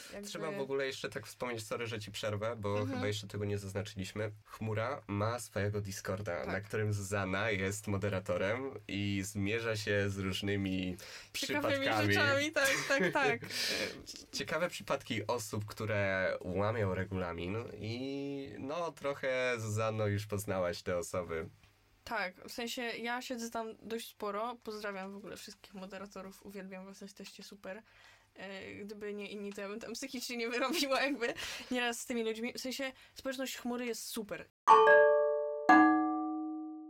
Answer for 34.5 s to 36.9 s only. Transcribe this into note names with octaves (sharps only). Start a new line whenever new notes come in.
A4 A5 C#6 D6
D5
D#4 F#5 D6